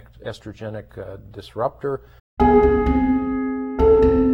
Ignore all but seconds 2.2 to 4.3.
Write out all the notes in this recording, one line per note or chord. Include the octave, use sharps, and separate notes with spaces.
B3 G#4
C#4
C4
C#4 A4
C4